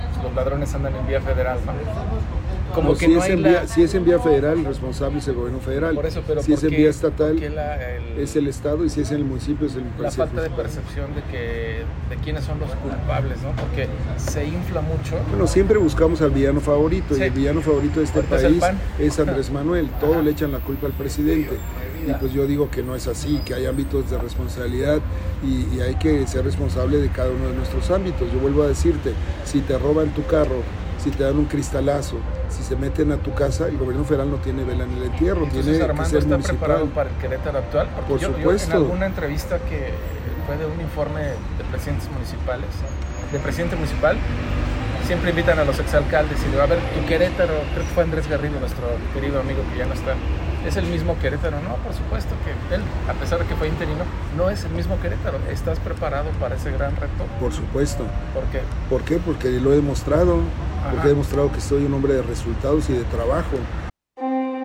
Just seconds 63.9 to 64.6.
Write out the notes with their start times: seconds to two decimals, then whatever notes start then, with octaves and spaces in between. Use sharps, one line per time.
64.19 C4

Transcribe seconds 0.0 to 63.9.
los ladrones andan en vía federal, ¿no? Como no, que si, no es en vía, la... si es en vía federal, el responsable es el gobierno federal. Por eso, pero si es en vía estatal, la, el, es el Estado y si es en el municipio es el La falta de percepción de que de quiénes son los culpables, ¿no? Porque se infla mucho. Bueno, siempre buscamos al villano favorito Sí. y el villano favorito de este es país es Andrés Manuel. Todo le echan la culpa al presidente. Y pues yo digo que no es así, que hay ámbitos de responsabilidad y, y hay que ser responsable de cada uno de nuestros ámbitos. Yo vuelvo a decirte, si te roban tu carro, si te dan un cristalazo, si se meten a tu casa, el gobierno federal no tiene vela en el entierro, Entonces tiene que Armando ser está municipal. preparado para el Querétaro actual. Porque Por yo, yo supuesto. en alguna entrevista que fue de un informe de presidentes municipales, de presidente municipal, siempre invitan a los exalcaldes y le va a ver tu Querétaro, creo que fue Andrés Garrido, nuestro querido amigo que ya no está. ¿Es el mismo Querétaro? No, por supuesto que él, a pesar de que fue interino, no es el mismo Querétaro. ¿Estás preparado para ese gran reto? Por supuesto. ¿Por qué? ¿Por qué? Porque lo he demostrado, Ajá. porque he demostrado que soy un hombre de resultados y de trabajo.